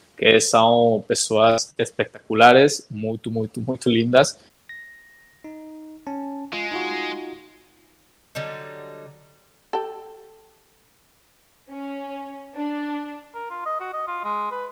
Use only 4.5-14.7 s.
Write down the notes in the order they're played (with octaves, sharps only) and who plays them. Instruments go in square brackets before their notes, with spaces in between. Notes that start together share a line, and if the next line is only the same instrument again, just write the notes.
[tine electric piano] A#6
D#4
C#4 A5
[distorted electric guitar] G#3 [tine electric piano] F4
[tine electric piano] D#4 F4 F#4
[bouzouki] D3 F#3 G3 D#4
[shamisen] G4 A4
[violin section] C#4
D4
[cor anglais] A#4
F4
D#5
F#4
D#5
F4
G#3
B4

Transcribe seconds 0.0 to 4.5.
que são pessoas espetaculares, muito, muito, muito lindas.